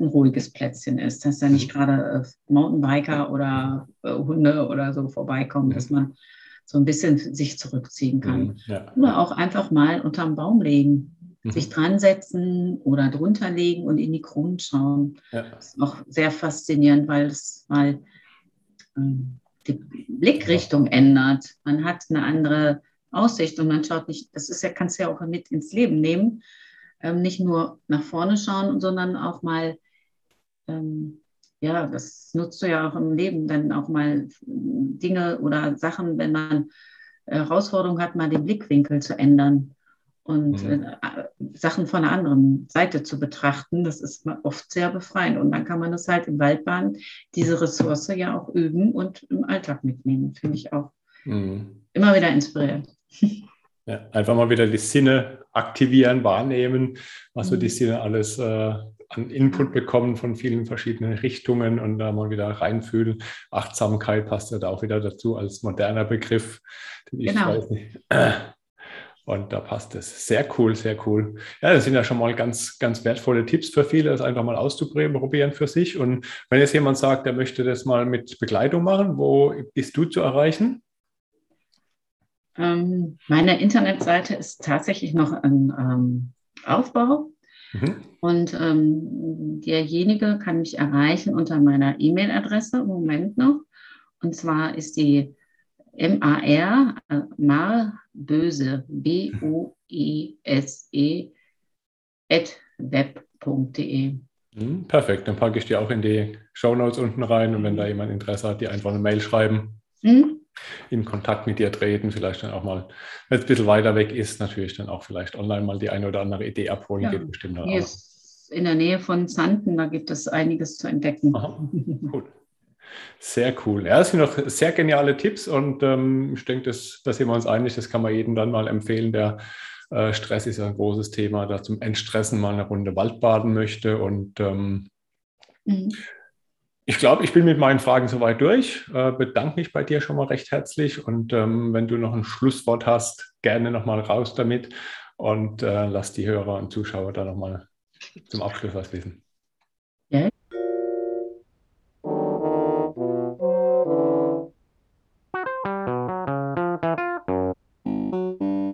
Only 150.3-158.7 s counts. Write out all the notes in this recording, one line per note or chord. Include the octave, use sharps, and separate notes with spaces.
F4 F#4 A#4 C#5 D5 F5
D#3 F#3 G3 B3 D4 A4
E2 D3 D#3 D#4 F4 A4
B2 F4
F#3 C5
D3 E3 C#4 E4 B4
F#4
C5
G3
B2
F#3
C#3
F3
E3
F4
F#2
G#1
F#3
G2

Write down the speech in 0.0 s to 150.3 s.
ein ruhiges Plätzchen ist, dass da nicht mhm. gerade äh, Mountainbiker oder äh, Hunde oder so vorbeikommen, dass man so ein bisschen sich zurückziehen kann. Mhm, ja. Oder auch einfach mal unterm Baum legen, mhm. sich dran setzen oder drunter legen und in die Kronen schauen. Ja. Das ist auch sehr faszinierend, weil es mal ähm, die Blickrichtung ja. ändert. Man hat eine andere Aussicht und man schaut nicht, das ist ja, kannst du ja auch mit ins Leben nehmen ähm, nicht nur nach vorne schauen, sondern auch mal, ähm, ja, das nutzt du ja auch im Leben, dann auch mal Dinge oder Sachen, wenn man Herausforderungen hat, mal den Blickwinkel zu ändern und mhm. äh, Sachen von einer anderen Seite zu betrachten. Das ist oft sehr befreiend. Und dann kann man das halt im Waldbahn, diese Ressource ja auch üben und im Alltag mitnehmen. Finde ich auch mhm. immer wieder inspirierend. Ja, einfach mal wieder die Sinne aktivieren, wahrnehmen, was so die mhm. Sinne alles äh, an Input bekommen von vielen verschiedenen Richtungen und da mal wieder reinfühlen. Achtsamkeit passt ja da auch wieder dazu als moderner Begriff. genau. Und da passt es. Sehr cool, sehr cool. Ja, das sind ja schon mal ganz, ganz wertvolle Tipps für viele, das einfach mal auszuprobieren für sich. Und wenn jetzt jemand sagt, der möchte das mal mit Begleitung machen, wo bist du zu erreichen? Ähm, meine Internetseite ist tatsächlich noch im ähm, Aufbau. Mhm. Und ähm, derjenige kann mich erreichen unter meiner E-Mail-Adresse im Moment noch. Und zwar ist die M-A-R, äh, Mar Böse, B-O-E-S-E, at web.de. Mhm, perfekt, dann packe ich die auch in die Show Notes unten rein und wenn da jemand Interesse hat, die einfach eine Mail schreiben. Mhm in Kontakt mit dir treten, vielleicht dann auch mal, wenn es ein bisschen weiter weg ist, natürlich dann auch vielleicht online mal die eine oder andere Idee abholen, ja, geht bestimmt dann auch. In der Nähe von Zanten, da gibt es einiges zu entdecken. Aha, cool. Sehr cool. Ja, das sind noch sehr geniale Tipps und ähm, ich denke, das, da sind wir uns einig, das kann man jedem dann mal empfehlen, der äh, Stress ist ja ein großes Thema, da zum Entstressen mal eine Runde Waldbaden möchte und ähm, mhm. Ich glaube, ich bin mit meinen Fragen soweit durch. Äh, bedanke mich bei dir schon mal recht herzlich und ähm, wenn du noch ein Schlusswort hast, gerne nochmal raus damit und äh, lass die Hörer und Zuschauer da nochmal zum Abschluss was wissen. Ja,